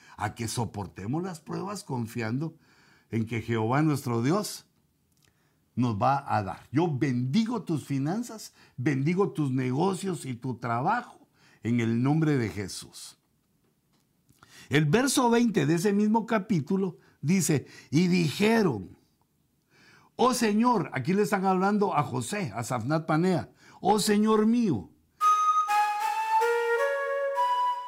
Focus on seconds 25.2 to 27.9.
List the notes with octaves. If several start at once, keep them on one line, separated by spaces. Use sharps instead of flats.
D#6
G#5
A5
A#4
C#5
B5